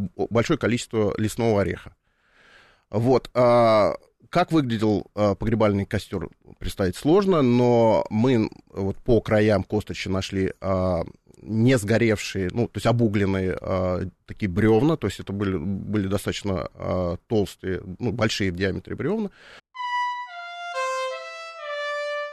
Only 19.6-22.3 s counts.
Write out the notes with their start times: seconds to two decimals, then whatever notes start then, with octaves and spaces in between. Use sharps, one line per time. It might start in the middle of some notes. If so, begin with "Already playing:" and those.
19.76 B5
20.28 F5
20.74 C5
21.12 E5
21.60 D5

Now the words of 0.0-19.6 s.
большое количество лесного ореха. Вот, как выглядел погребальный костер, представить сложно, но мы вот по краям косточи нашли не сгоревшие, ну, то есть обугленные э, такие бревна, то есть это были, были достаточно э, толстые, ну, большие в диаметре бревна.